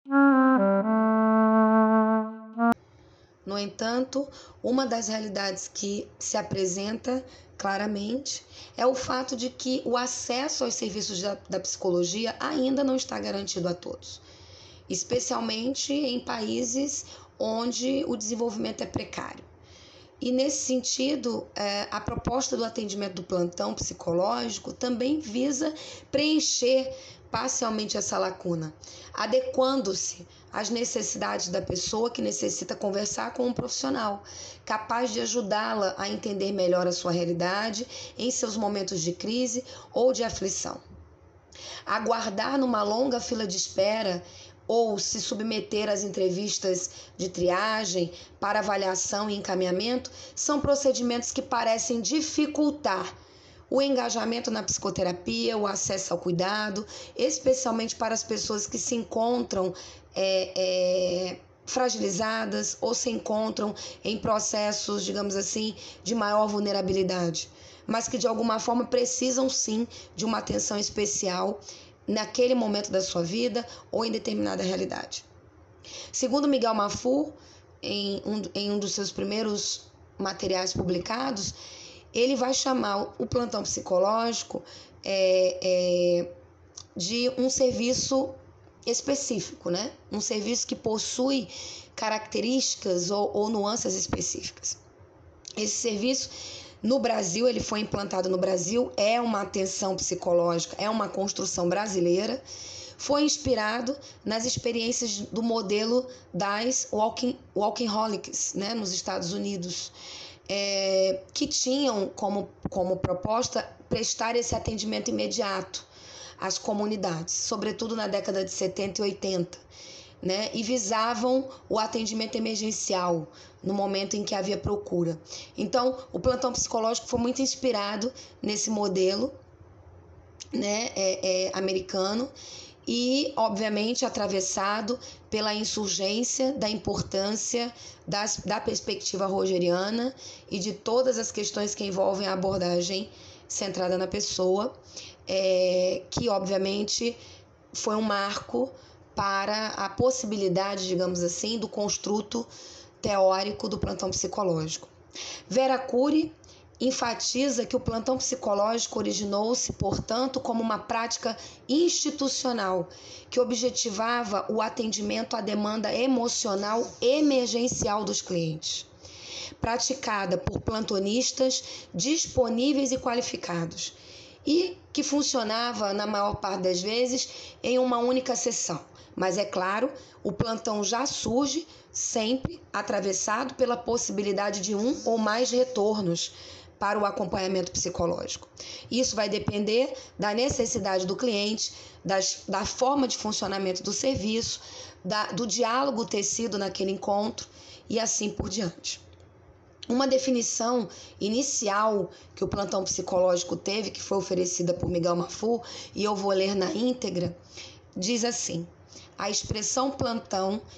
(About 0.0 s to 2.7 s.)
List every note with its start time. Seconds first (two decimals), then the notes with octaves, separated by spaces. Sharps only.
0.08 C#4
0.33 C4
0.58 G3
0.83 A3
2.56 A#3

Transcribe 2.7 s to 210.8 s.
No entanto, uma das realidades que se apresenta claramente é o fato de que o acesso aos serviços da, da psicologia ainda não está garantido a todos especialmente em países onde o desenvolvimento é precário. E nesse sentido, é, a proposta do atendimento do plantão psicológico também visa preencher parcialmente essa lacuna, adequando-se às necessidades da pessoa que necessita conversar com um profissional, capaz de ajudá-la a entender melhor a sua realidade em seus momentos de crise ou de aflição. Aguardar numa longa fila de espera ou se submeter às entrevistas de triagem para avaliação e encaminhamento são procedimentos que parecem dificultar o engajamento na psicoterapia, o acesso ao cuidado, especialmente para as pessoas que se encontram é, é, fragilizadas ou se encontram em processos, digamos assim, de maior vulnerabilidade, mas que de alguma forma precisam sim de uma atenção especial naquele momento da sua vida ou em determinada realidade. Segundo Miguel Mafu, em um, em um dos seus primeiros materiais publicados, ele vai chamar o plantão psicológico é, é, de um serviço específico, né? Um serviço que possui características ou, ou nuances específicas. Esse serviço no Brasil, ele foi implantado no Brasil, é uma atenção psicológica, é uma construção brasileira. Foi inspirado nas experiências do modelo das walking, walking holics, né, nos Estados Unidos, é, que tinham como, como proposta prestar esse atendimento imediato às comunidades, sobretudo na década de 70 e 80 né, e visavam o atendimento emergencial no momento em que havia procura. Então, o plantão psicológico foi muito inspirado nesse modelo né, é, é, americano e, obviamente, atravessado pela insurgência da importância das, da perspectiva rogeriana e de todas as questões que envolvem a abordagem centrada na pessoa, é, que, obviamente, foi um marco para a possibilidade, digamos assim, do construto teórico do plantão psicológico. Vera Cury enfatiza que o plantão psicológico originou-se, portanto, como uma prática institucional que objetivava o atendimento à demanda emocional emergencial dos clientes, praticada por plantonistas disponíveis e qualificados, e que funcionava, na maior parte das vezes, em uma única sessão. Mas é claro, o plantão já surge sempre atravessado pela possibilidade de um ou mais retornos para o acompanhamento psicológico. Isso vai depender da necessidade do cliente, das, da forma de funcionamento do serviço, da, do diálogo tecido naquele encontro e assim por diante. Uma definição inicial que o plantão psicológico teve, que foi oferecida por Miguel Mafu, e eu vou ler na íntegra, diz assim: a expressão plantão